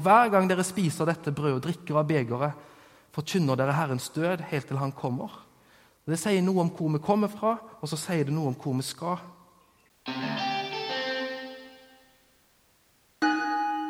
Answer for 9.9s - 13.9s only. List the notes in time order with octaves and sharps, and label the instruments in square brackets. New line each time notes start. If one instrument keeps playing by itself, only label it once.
[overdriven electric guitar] C3
D2
G4
A4
C4
[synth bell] D#4 [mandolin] G#5 F#6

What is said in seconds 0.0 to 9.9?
hver gang dere spiser dette brødet og drikker av begeret, forkynner dere Herrens død helt til Han kommer. Det sier noe om hvor vi kommer fra, og så sier det noe om hvor vi skal.